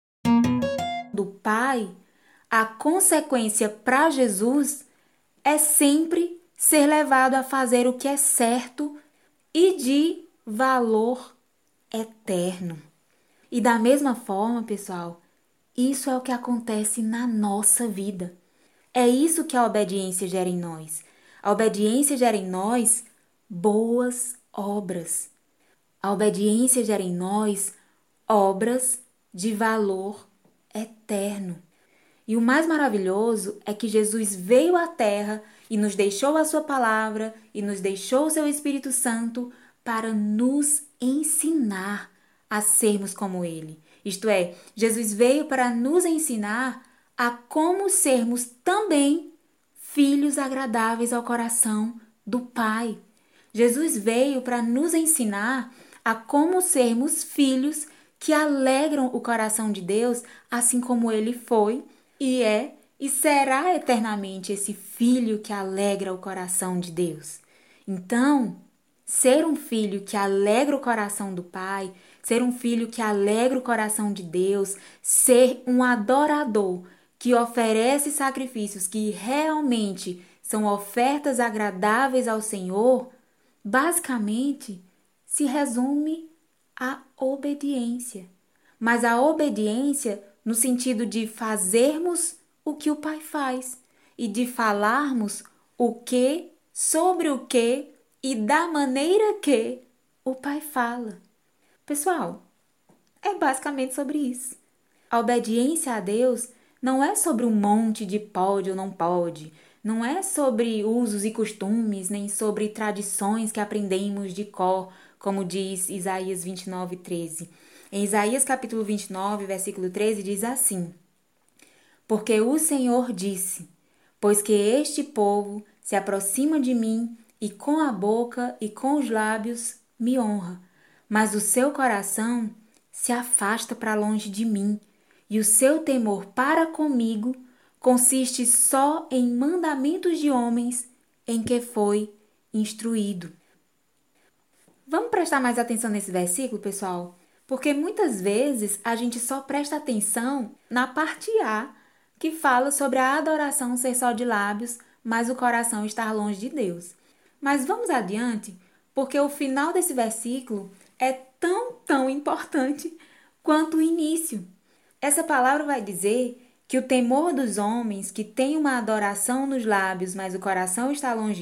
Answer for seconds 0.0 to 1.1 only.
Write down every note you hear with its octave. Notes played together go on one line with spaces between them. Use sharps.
A#3
B2
C#5
F5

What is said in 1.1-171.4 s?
do Pai, a consequência para Jesus é sempre ser levado a fazer o que é certo e de valor eterno. E da mesma forma, pessoal, isso é o que acontece na nossa vida. É isso que a obediência gera em nós. A obediência gera em nós boas obras. A obediência gera em nós obras de valor eterno. E o mais maravilhoso é que Jesus veio à Terra e nos deixou a Sua palavra e nos deixou o Seu Espírito Santo para nos ensinar a sermos como Ele. Isto é, Jesus veio para nos ensinar a como sermos também filhos agradáveis ao coração do Pai. Jesus veio para nos ensinar a como sermos filhos que alegram o coração de Deus, assim como ele foi e é e será eternamente esse filho que alegra o coração de Deus. Então, ser um filho que alegra o coração do Pai, ser um filho que alegra o coração de Deus, ser um adorador que oferece sacrifícios que realmente são ofertas agradáveis ao Senhor, basicamente se resume à obediência. Mas a obediência no sentido de fazermos o que o Pai faz e de falarmos o que, sobre o que e da maneira que o Pai fala. Pessoal, é basicamente sobre isso. A obediência a Deus não é sobre um monte de pode ou não pode, não é sobre usos e costumes, nem sobre tradições que aprendemos de cor, como diz Isaías 29, 13 em Isaías capítulo 29, versículo 13 diz assim: Porque o Senhor disse: Pois que este povo se aproxima de mim e com a boca e com os lábios me honra, mas o seu coração se afasta para longe de mim, e o seu temor para comigo consiste só em mandamentos de homens em que foi instruído. Vamos prestar mais atenção nesse versículo, pessoal? Porque muitas vezes a gente só presta atenção na parte A, que fala sobre a adoração ser só de lábios, mas o coração estar longe de Deus. Mas vamos adiante, porque o final desse versículo é tão, tão importante quanto o início. Essa palavra vai dizer que o temor dos homens que têm uma adoração nos lábios, mas o coração está longe